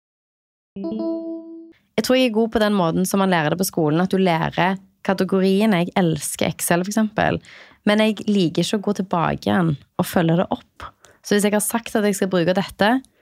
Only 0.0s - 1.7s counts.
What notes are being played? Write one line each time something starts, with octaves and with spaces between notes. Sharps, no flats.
G3
E4
A3
E4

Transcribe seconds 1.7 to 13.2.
jeg tror jeg er god på den måten som man lærer det på skolen. At du lærer kategoriene. Jeg elsker Excel, for eksempel. Men jeg liker ikke å gå tilbake igjen og følge det opp. Så hvis jeg har sagt at jeg skal bruke dette,